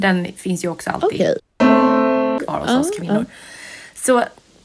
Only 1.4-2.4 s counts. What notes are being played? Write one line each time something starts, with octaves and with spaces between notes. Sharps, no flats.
A3 C4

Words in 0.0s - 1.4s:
Den finns ju också alltid okay.